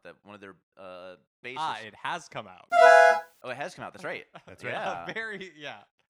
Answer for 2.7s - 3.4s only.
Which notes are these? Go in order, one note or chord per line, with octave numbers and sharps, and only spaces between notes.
B4 E5 F5 G#5